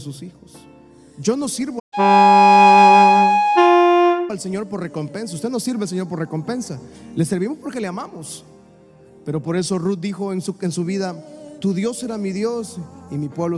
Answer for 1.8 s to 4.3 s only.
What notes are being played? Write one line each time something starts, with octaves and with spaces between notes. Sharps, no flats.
G3 G#5
F4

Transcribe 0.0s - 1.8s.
sus hijos. Yo no sirvo